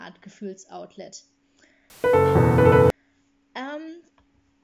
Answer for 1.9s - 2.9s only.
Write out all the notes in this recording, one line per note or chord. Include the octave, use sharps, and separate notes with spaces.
B4
F#1 A4
E2 B2
F#1 B4
A4
B4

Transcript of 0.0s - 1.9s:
Art Gefühlsoutlet.